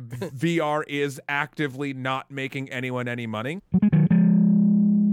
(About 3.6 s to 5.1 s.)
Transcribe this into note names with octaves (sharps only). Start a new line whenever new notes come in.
F#3
G#3
D#3 F#3
F3 G#3